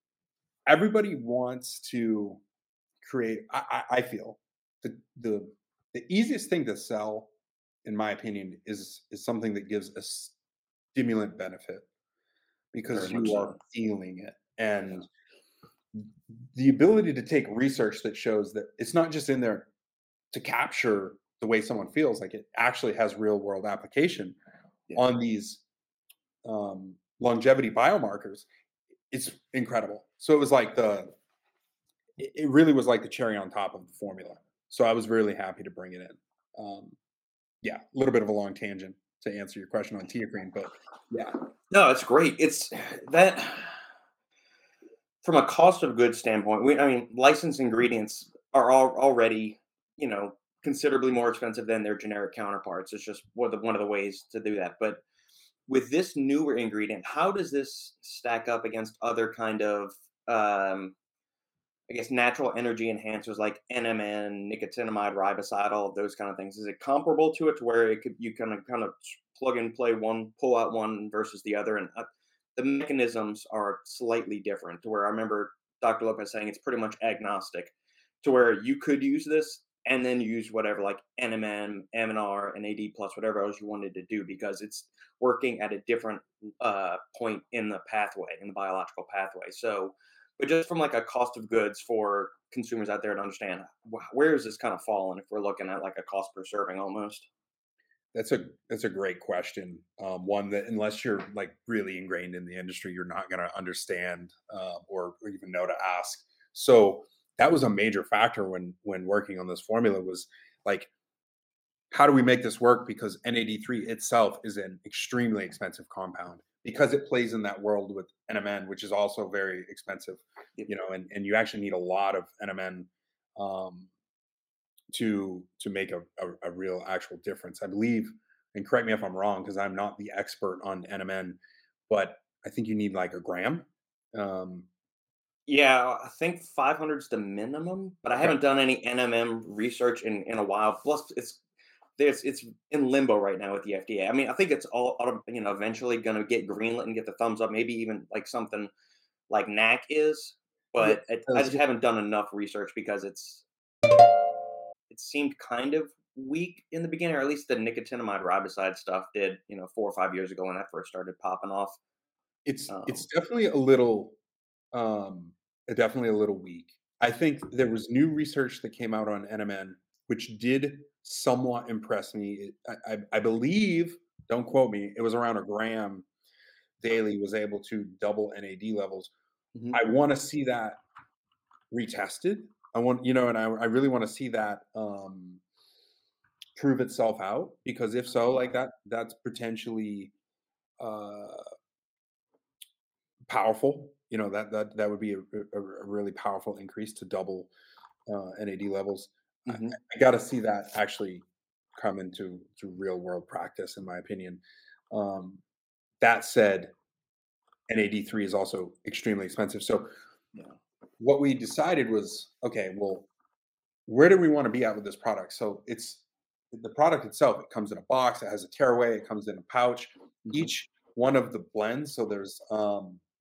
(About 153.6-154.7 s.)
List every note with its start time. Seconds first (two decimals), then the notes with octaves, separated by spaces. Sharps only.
153.83 D5
153.91 C5
153.99 F5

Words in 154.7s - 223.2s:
it seemed kind of weak in the beginning, or at least the nicotinamide riboside stuff did. You know, four or five years ago when that first started popping off. It's um, it's definitely a little. um definitely a little weak. I think there was new research that came out on NMN, which did somewhat impressed me. I, I, I believe, don't quote me, it was around a gram daily was able to double NAD levels. Mm-hmm. I want to see that retested. I want, you know, and I, I really want to see that um, prove itself out because if so, like that, that's potentially uh, powerful you know that that that would be a, a, a really powerful increase to double uh, NAD levels. Mm-hmm. I, I got to see that actually come into to real world practice, in my opinion. Um, that said, NAD three is also extremely expensive. So, yeah. what we decided was, okay, well, where do we want to be at with this product? So it's the product itself. It comes in a box. It has a tearaway. It comes in a pouch. Mm-hmm. Each one of the blends. So there's um,